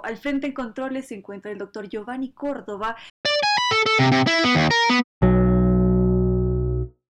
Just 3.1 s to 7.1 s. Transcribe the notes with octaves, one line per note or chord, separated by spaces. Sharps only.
D5
G#5
B5
A4
A4
C3
C3
E4
B3
D#2
A#4
B3
B1 F#3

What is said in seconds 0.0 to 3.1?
Al frente en controles se encuentra el doctor Giovanni Córdoba,